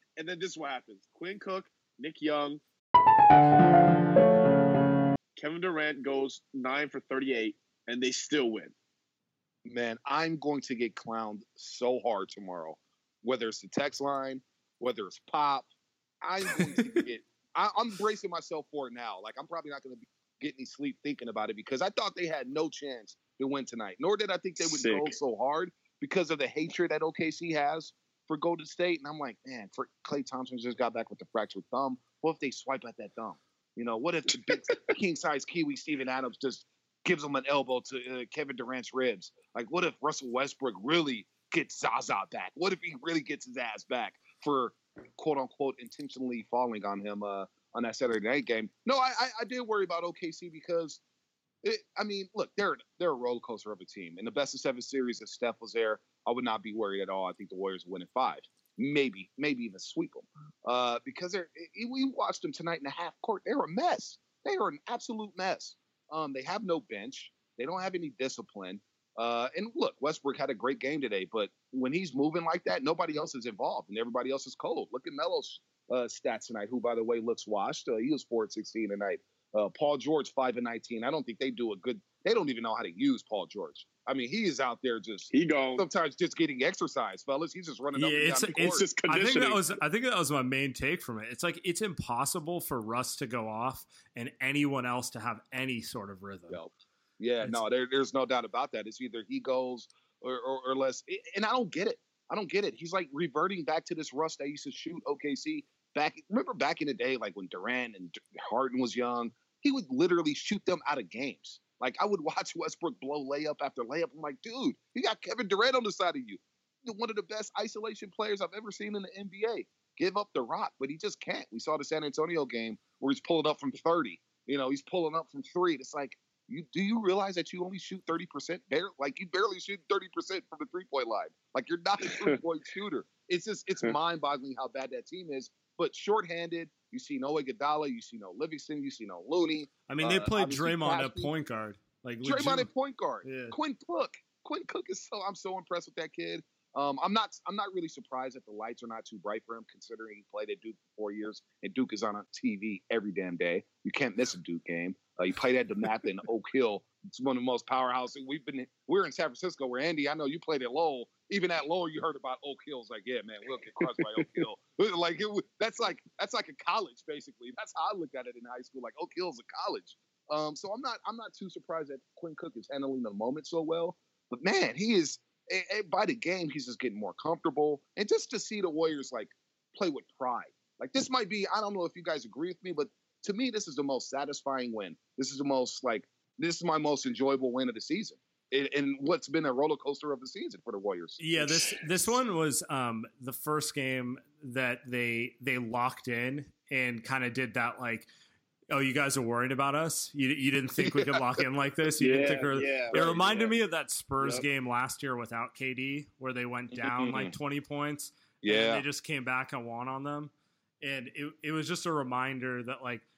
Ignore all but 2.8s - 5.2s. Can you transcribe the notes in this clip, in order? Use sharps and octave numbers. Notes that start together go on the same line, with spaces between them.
B5
A5
G#5
D3 F#5
F#5
F3
F5
F3
A3 C#5
C#3
C#3